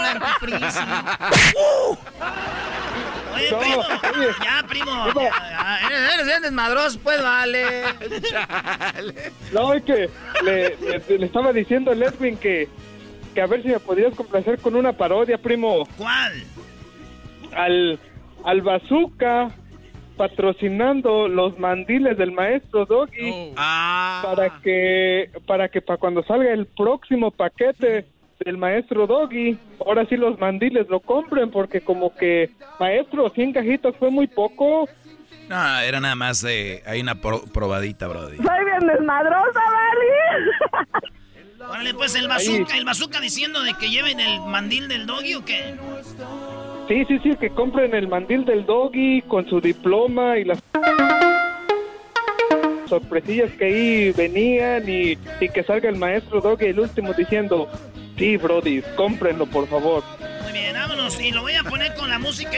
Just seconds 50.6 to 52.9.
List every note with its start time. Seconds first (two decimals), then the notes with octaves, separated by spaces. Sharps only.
50.75 D#4
50.83 F5
50.87 D#4
50.91 D#5
50.99 C#4 F5
51.10 D#4
51.21 F4
51.69 G#4
52.16 A#4
52.28 G#4
52.39 A#4
52.51 D#4
52.63 D#4